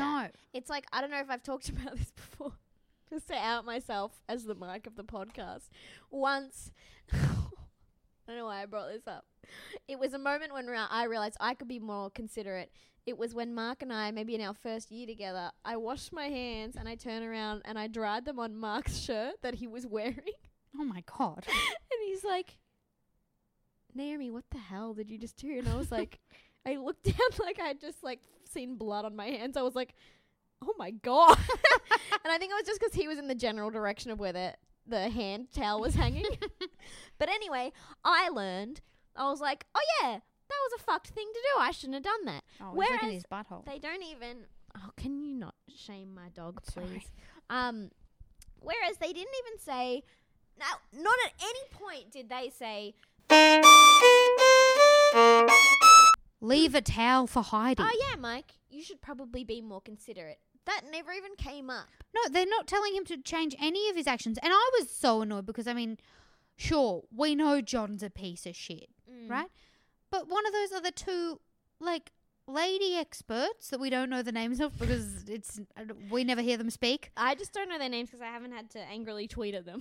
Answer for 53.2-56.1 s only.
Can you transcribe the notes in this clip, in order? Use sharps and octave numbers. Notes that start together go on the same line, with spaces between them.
D#4
D6
B4
C5
D5
A#3
C#6
E6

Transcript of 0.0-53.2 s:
No. It's like I don't know if I've talked about this before. Just to out myself as the mic of the podcast. Once, I don't know why I brought this up. It was a moment when I realized I could be more considerate. It was when Mark and I, maybe in our first year together, I washed my hands and I turn around and I dried them on Mark's shirt that he was wearing. Oh my god. And he's like, Naomi, what the hell did you just do? And I was like, I looked down like I had just like seen blood on my hands. I was like, oh my god. and I think it was just because he was in the general direction of where the the hand towel was hanging. but anyway, I learned. I was like, oh yeah, that was a fucked thing to do. I shouldn't have done that. Oh, he's looking at Whereas his butthole. they don't even. Oh, can you not shame my dog, Sorry. please? Um, whereas they didn't even say. No, not at any point did they say,